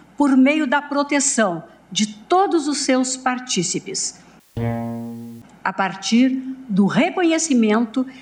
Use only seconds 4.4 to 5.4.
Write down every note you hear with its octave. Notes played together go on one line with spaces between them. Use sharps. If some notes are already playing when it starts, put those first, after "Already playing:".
A#2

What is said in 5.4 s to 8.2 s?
a partir do reconhecimento